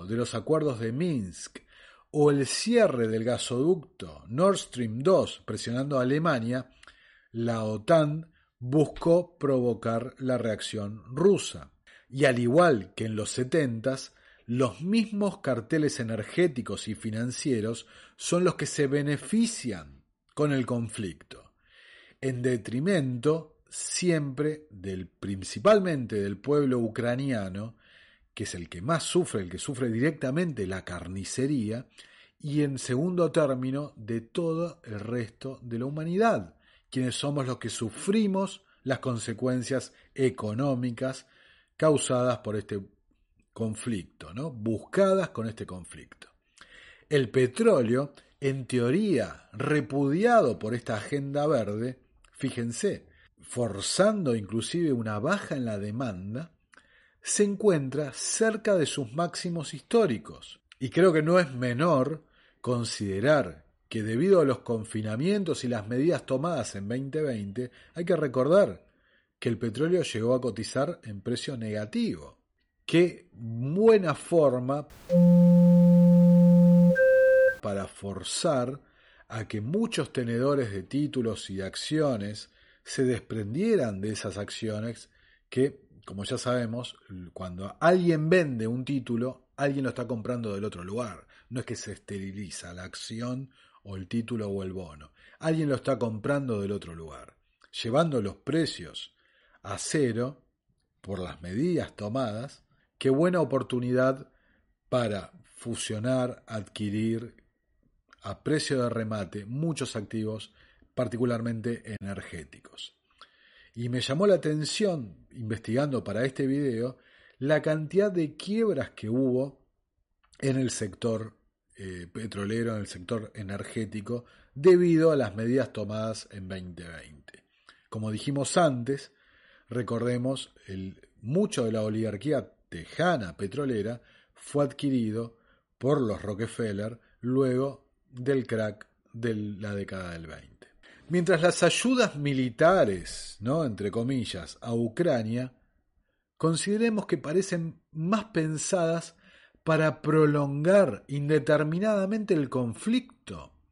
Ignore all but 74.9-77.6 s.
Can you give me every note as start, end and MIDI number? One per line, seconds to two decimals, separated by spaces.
75.12 76.90 53
76.96 77.47 72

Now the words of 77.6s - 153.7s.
para forzar a que muchos tenedores de títulos y acciones se desprendieran de esas acciones que, como ya sabemos, cuando alguien vende un título, alguien lo está comprando del otro lugar. No es que se esteriliza la acción o el título o el bono. Alguien lo está comprando del otro lugar. Llevando los precios a cero por las medidas tomadas, qué buena oportunidad para fusionar, adquirir a precio de remate muchos activos, particularmente energéticos. Y me llamó la atención, investigando para este video, la cantidad de quiebras que hubo en el sector eh, petrolero, en el sector energético, debido a las medidas tomadas en 2020. Como dijimos antes, recordemos, el, mucho de la oligarquía tejana petrolera fue adquirido por los Rockefeller luego del crack de la década del 20. Mientras las ayudas militares, ¿no? entre comillas, a Ucrania, consideremos que parecen más pensadas para prolongar indeterminadamente el conflicto,